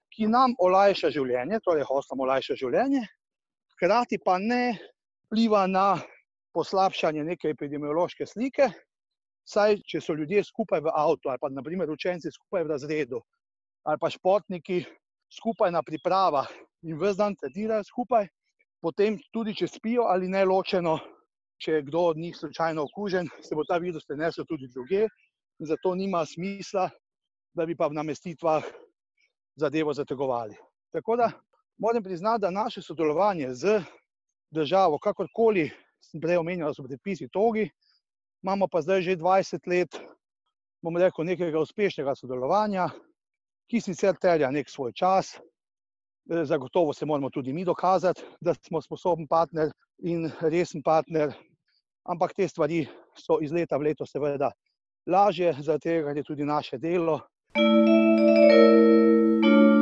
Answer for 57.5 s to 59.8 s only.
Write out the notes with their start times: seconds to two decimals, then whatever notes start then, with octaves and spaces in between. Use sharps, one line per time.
57.55 A3 E4 D5
57.87 E5
58.18 D5
58.28 E5
58.36 D5
58.43 C#5
58.49 A3 E4 A#4
59.43 A3 D4 F4 C#5